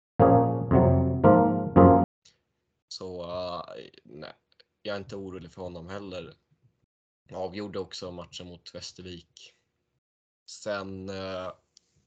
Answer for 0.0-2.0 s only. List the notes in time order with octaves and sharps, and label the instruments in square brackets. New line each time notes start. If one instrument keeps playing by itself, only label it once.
[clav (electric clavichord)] A#2 F3 A#3 C#4 G#4
F2 C3 F#3
G#2 F3 A#3 F4
F#2 F3 A#3 F4 G#4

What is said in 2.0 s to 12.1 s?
så uh, nej, jag är inte orolig för honom heller. Avgjorde också matchen mot Västervik. Sen uh,